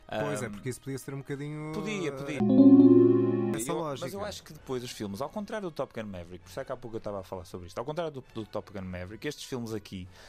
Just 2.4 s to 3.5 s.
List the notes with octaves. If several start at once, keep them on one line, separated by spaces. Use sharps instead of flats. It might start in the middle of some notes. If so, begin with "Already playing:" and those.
Already playing: A#2 G#3 F4 F#4
C4
C#4
C#4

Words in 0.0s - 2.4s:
Pois é, Ahm, porque isso podia ser um bocadinho. Podia, podia.